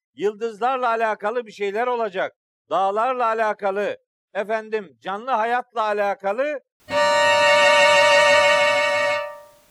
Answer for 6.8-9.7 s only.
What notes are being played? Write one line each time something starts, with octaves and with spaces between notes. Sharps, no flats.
D5 D#5 F#5 A#5 E6 F#6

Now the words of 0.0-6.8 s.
Yıldızlarla alakalı bir şeyler olacak. Dağlarla alakalı, efendim canlı hayatla alakalı,